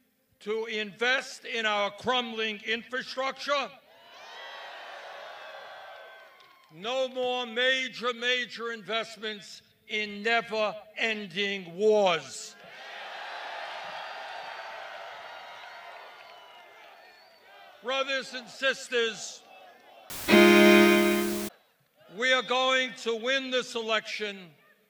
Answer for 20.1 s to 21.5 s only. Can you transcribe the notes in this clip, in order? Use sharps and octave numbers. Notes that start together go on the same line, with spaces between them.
G#3 D#4 F4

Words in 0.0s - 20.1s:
to invest in our crumbling infrastructure. No more major, major investments in never ending wars. Brothers and sisters,